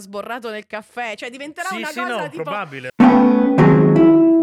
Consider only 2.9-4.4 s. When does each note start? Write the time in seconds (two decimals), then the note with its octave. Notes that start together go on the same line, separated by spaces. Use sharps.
3.00 A3 B3 C#4 F#5 G5
3.58 D#3 F3 F#3 G#3 C4
3.96 E4